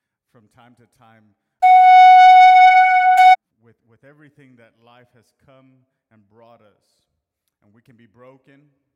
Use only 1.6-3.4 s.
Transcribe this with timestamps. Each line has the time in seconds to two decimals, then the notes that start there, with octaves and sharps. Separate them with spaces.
1.63 F#5
3.17 F#5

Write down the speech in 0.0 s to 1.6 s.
from time to time